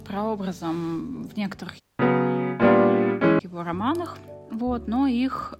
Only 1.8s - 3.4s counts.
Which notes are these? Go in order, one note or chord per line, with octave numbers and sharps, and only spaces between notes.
C#3 F#3 B3
A#2 G3 B3 D4 F4
E3 G#3 C#4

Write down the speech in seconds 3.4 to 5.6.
его романах, вот, но их